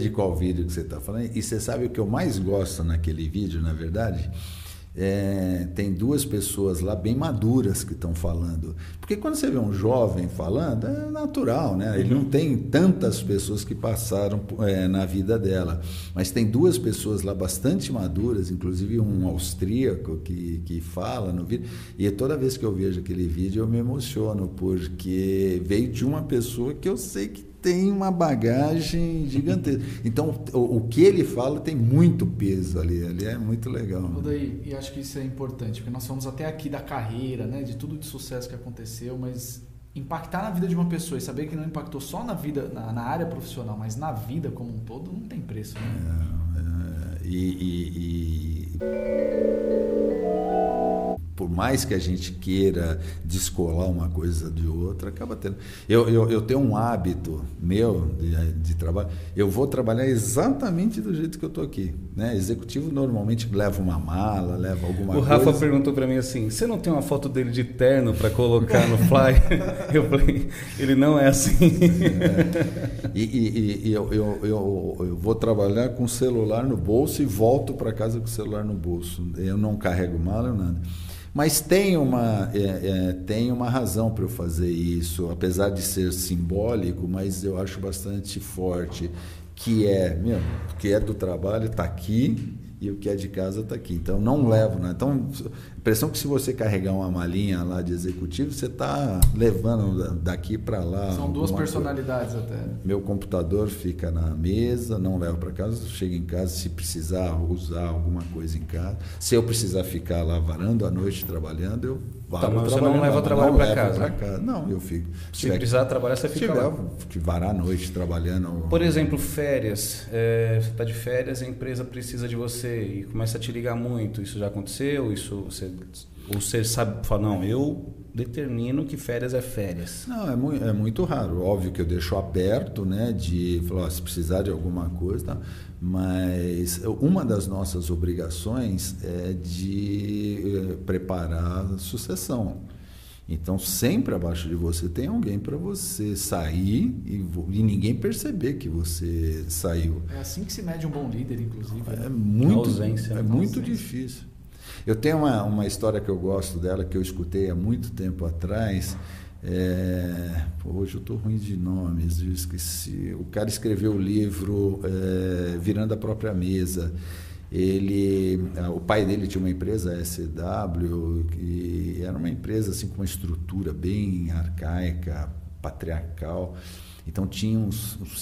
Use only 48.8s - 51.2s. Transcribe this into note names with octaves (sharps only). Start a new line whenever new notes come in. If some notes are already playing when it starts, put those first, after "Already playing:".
Already playing: A3 F#4 B4 C#5
A3 C5 D5
B4 C#5
D4
A#4 C5
A3 A4 B4
F#4
A3 G#4 A#4
D4
F#3 A4 B4
D#5 F5
D#4
F#5
G5
F#4 E5 F#5
B3
F#3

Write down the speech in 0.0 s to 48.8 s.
de qual vídeo que você está falando, e você sabe o que eu mais gosto naquele vídeo, na verdade? É, tem duas pessoas lá bem maduras que estão falando. Porque quando você vê um jovem falando, é natural, né? Ele não tem tantas pessoas que passaram é, na vida dela. Mas tem duas pessoas lá bastante maduras, inclusive um austríaco que, que fala no vídeo. E toda vez que eu vejo aquele vídeo eu me emociono, porque veio de uma pessoa que eu sei que tem uma bagagem gigantesca. Então, o, o, que ele fala tem muito peso ali, ali é muito legal. Né? Daí, e acho que isso é importante, porque nós fomos até aqui da carreira, né, de tudo de sucesso que aconteceu, mas impactar na vida de uma pessoa e saber que não impactou só na vida, na, na área profissional, mas na vida como um todo, não tem preço. Né? É, é, e, e, e